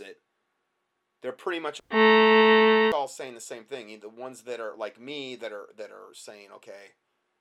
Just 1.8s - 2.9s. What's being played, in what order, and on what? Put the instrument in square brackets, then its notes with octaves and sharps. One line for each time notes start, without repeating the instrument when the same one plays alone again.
[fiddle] A3 A#5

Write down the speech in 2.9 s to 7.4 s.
all saying the same thing. The ones that are like me that are that are saying okay